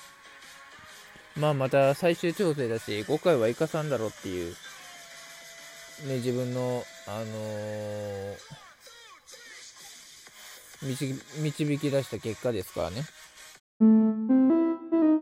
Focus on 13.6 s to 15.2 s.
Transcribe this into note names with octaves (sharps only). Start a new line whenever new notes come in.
A3
C4
E4
E4
D#4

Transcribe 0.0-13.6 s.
まあ、また最終調整だし、5回は生かさんだろうっていう、ね、自分の、あのー、導き出した結果ですからね。